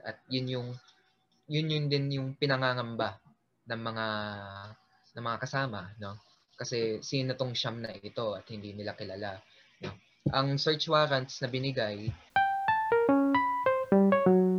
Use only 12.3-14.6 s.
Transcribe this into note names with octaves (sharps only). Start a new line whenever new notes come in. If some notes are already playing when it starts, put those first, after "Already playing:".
G5
A5
A#4
C#4
B5
C5
G3
C#5
F#3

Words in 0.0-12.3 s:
At yun yung yun yun din yung pinangangamba ng mga ng mga kasama, no? Kasi sino tong siyam na ito at hindi nila kilala, no? ang search warrants na binigay